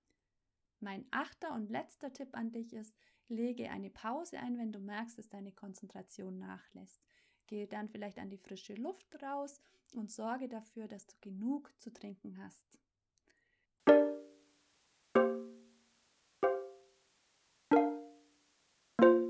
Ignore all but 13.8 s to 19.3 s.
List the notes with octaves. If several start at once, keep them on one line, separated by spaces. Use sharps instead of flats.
D4 G4 A#4 D5
A#3 G4 C5
G4 C5 F5
D4 A#4 F5
A#3 F4 C5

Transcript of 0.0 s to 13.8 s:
Mein achter und letzter Tipp an dich ist, lege eine Pause ein, wenn du merkst, dass deine Konzentration nachlässt. Gehe dann vielleicht an die frische Luft raus und sorge dafür, dass du genug zu trinken hast.